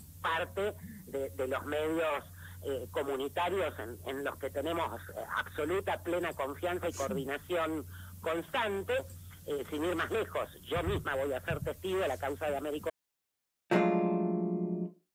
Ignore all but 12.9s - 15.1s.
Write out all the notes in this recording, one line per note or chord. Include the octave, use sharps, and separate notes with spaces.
F3 F#3 G#3 A3 D4 F4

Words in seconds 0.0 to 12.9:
parte de, los medios eh, comunitarios en, los que tenemos eh, absoluta, plena confianza y coordinación constante. Eh, sin ir más lejos, yo misma voy a ser testigo, la causa de Américo